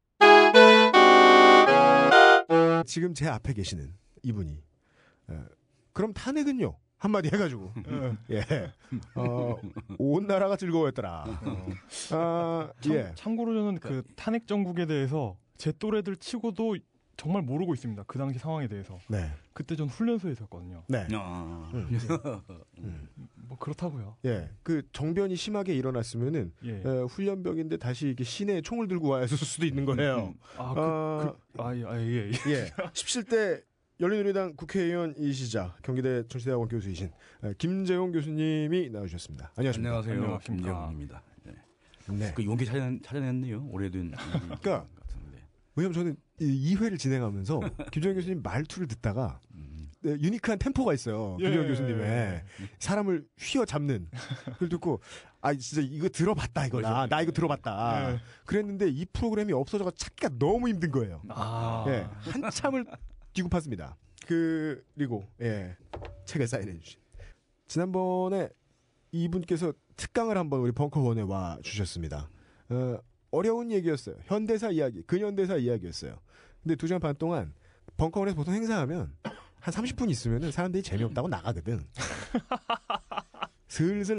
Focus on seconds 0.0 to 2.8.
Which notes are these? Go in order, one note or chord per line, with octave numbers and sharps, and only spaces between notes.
G#3 E4 F#4 G#4
A3 B4
G#3 C4 D4 D#4 F#4 G4
C#3 E3 B3 C#4 G#4
F4 G4 A#4 D#5 F5 F#5
E3